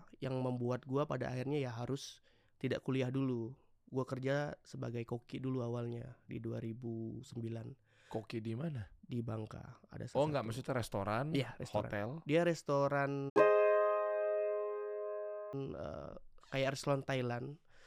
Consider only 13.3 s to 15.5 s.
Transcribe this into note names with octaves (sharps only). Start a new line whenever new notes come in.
G#4 C5 D#5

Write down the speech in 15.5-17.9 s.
eh, kayak restoran Thailand,